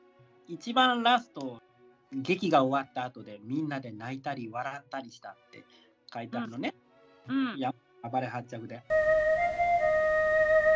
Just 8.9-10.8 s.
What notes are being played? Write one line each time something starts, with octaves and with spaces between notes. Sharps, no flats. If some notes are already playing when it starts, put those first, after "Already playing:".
Already playing: D#5
F5
F5
D#5